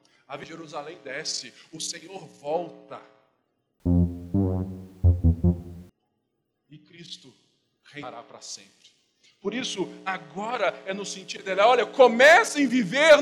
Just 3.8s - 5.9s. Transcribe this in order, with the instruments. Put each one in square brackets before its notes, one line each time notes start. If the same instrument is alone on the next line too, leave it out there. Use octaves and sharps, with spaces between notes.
[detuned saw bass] F2
G2
F#2
F2
E2
F2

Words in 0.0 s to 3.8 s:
A Jerusalém desce, o Senhor volta